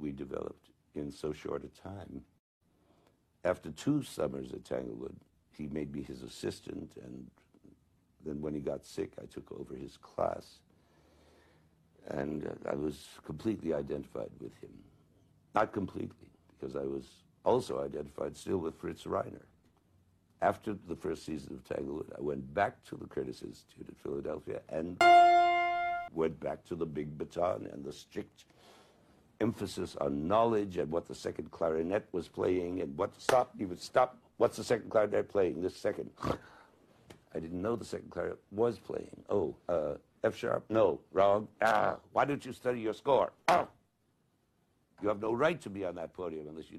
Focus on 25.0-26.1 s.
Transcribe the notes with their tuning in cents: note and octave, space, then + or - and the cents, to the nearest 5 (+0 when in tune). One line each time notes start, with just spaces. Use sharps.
F4 -5 F5 +0